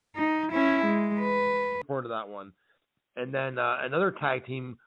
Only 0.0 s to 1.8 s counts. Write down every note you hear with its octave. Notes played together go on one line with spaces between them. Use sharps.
D#4
C#4 E4
G#3
B4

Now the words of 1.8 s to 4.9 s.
forward to that one. And then uh, another tag team